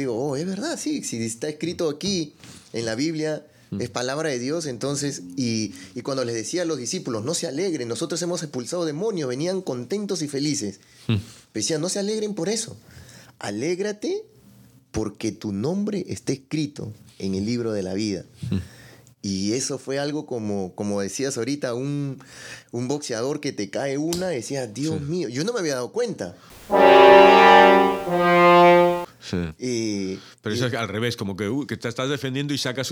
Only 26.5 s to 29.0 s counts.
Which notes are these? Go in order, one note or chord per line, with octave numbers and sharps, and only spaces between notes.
F#2 G3
F3